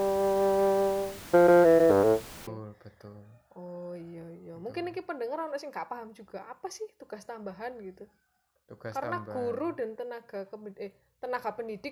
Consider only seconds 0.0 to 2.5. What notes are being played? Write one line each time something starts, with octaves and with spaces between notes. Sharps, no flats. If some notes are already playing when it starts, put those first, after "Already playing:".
Already playing: G3
F3
F3
E3
E3
G2
A2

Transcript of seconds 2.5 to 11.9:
Betul, betul. oh iya iya. Mungkin ini pendengar ono sing gak paham juga apa sih tugas tambahan gitu? Tugas karena tambahan. guru dan tenaga eh, tenaga pendidik